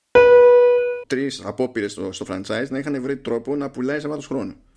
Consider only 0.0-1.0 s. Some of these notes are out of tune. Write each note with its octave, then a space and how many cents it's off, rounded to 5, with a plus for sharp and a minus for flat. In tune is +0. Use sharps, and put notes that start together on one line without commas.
B4 -20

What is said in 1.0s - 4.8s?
τρεις απόπειρες στο, στο franchise να είχαν βρει τρόπο να πουλάει σε βάθος χρόνου.